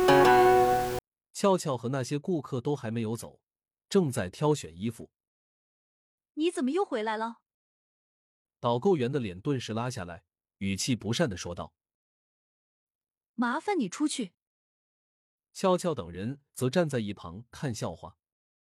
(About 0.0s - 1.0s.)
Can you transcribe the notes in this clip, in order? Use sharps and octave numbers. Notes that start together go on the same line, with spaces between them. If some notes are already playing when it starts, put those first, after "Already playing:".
Already playing: F#4
C#3 C#4
B2 B3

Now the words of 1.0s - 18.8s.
俏俏和那些顾客都还没有走，正在挑选衣服。你怎么又回来了？导购员的脸顿时拉下来，语气不善的说道：“麻烦你出去。”俏俏等人则站在一旁看笑话。